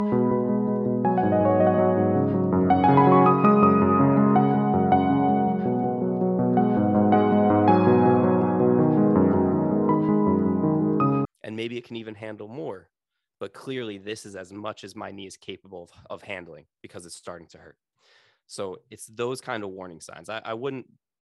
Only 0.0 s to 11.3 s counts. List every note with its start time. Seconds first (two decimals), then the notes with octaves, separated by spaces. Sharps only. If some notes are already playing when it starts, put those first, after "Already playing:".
Already playing: G#3 B5
0.12 B2
0.31 B2
0.49 G#3
0.68 G#3
0.85 B2
1.04 F#3 G#5
1.18 F#5
1.23 G#2
1.32 D#5
1.41 G#2 C#5
1.59 F#3 D#5
1.67 F#5
1.74 F#3 D#5
1.97 G#2
2.15 C#3
2.34 F#3
2.52 F#2
2.70 F#2 F#5
2.84 C#3 G#5
2.97 B5
3.07 F#3
3.12 C#6
3.26 C#3 D#6
3.44 G#3 D#6
3.62 F#2 D#6
3.82 F#2
3.99 C#3
4.17 G#3
4.36 C#3 F#5
4.54 G#3
4.73 F#2
4.92 F#2 F#5
5.10 C#3
5.29 G#3
5.46 F#3
5.65 B2
5.84 B2
6.02 F#3
6.21 F#3
6.39 B2
6.57 G#3 F#5
6.77 G#2
6.94 G#2
7.12 G#3 F#5
7.32 G#3
7.50 G#2
7.68 F#3 G#5
7.87 B2
8.06 B2
8.23 F#3
8.42 F#3
8.60 B2
8.79 D#3
8.97 G#3
9.15 F#2
9.34 F#2
9.52 D#3
9.71 G#3
9.89 D#3 B5
10.09 G#3
10.26 F#2
10.45 F#2
10.63 D#3
10.81 G#3
11.00 C#3 D#6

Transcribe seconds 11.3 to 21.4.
and maybe it can even handle more? But clearly this is as much as my knee is capable of, of handling because it's starting to hurt. So it's those kind of warning signs. I, I wouldn't